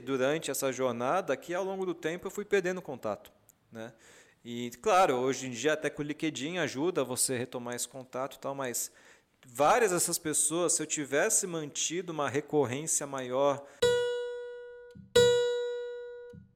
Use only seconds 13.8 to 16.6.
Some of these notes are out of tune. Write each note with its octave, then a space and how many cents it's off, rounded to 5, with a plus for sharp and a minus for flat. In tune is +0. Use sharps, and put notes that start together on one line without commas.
B4 -30
B4 -35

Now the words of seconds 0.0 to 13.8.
durante essa jornada que, ao longo do tempo, eu fui perdendo contato. Né? E, claro, hoje em dia, até com o LinkedIn ajuda você a retomar esse contato, tal, mas várias dessas pessoas, se eu tivesse mantido uma recorrência maior